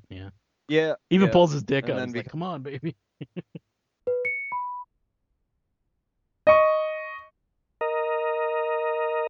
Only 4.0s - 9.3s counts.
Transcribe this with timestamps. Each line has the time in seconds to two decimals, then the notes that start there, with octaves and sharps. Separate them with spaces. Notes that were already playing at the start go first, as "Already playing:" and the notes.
4.07 B4
4.25 C#7
4.52 B5
6.47 D#5 C#6
7.81 A#4 D#5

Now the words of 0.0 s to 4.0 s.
Yeah, yeah, even yeah. pulls his dick And out. then He's like, "Come on, baby."